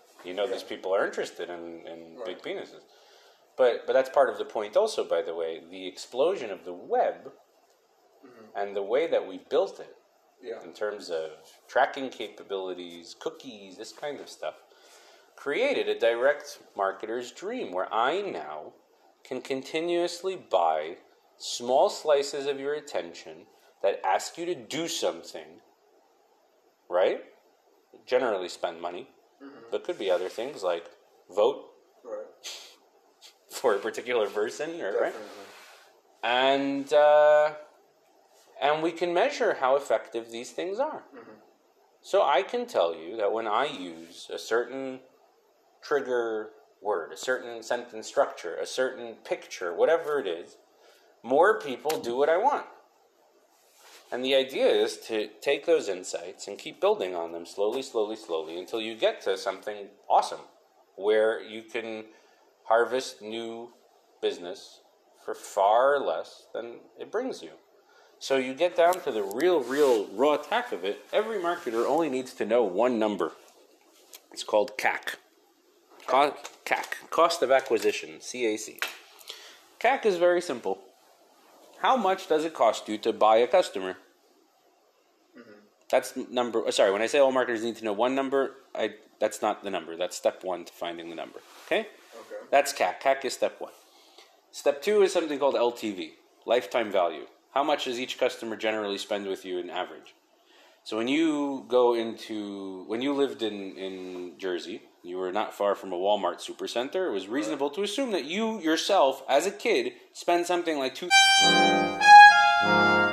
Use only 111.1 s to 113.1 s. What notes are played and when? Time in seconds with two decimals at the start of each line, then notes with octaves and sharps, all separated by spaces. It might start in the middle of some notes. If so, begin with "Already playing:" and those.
Already playing: G5
111.40 G2 F3 G#3
112.01 G#5
112.31 F5
112.61 G#2 F3 A#3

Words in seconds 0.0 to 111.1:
You know, Yeah. these people are interested in, in Right. big penises. But but that's part of the point, also. By the way, the explosion of the web and the way that we built it Yeah. in terms of tracking capabilities, cookies, this kind of stuff, created a direct marketer's dream where I now can continuously buy small slices of your attention that ask you to do something, right? Generally spend money, but could be other things like vote Right. for a particular person, or, right? And uh, and we can measure how effective these things are. So I can tell you that when I use a certain trigger word, a certain sentence structure, a certain picture, whatever it is, more people do what I want. And the idea is to take those insights and keep building on them slowly, slowly, slowly until you get to something awesome where you can harvest new business for far less than it brings you. So you get down to the real, real raw attack of it. Every marketer only needs to know one number. It's called CAC. CAC, cost of acquisition, CAC. CAC is very simple. How much does it cost you to buy a customer? That's number. uh, Sorry, when I say all marketers need to know one number, I that's not the number. That's step one to finding the number. Okay. Okay. That's CAC. CAC is step one. Step two is something called LTV, lifetime value. How much does each customer generally spend with you in average? So when you go into when you lived in in Jersey, you were not far from a Walmart supercenter. It was reasonable to assume that you yourself, as a kid, spend something like two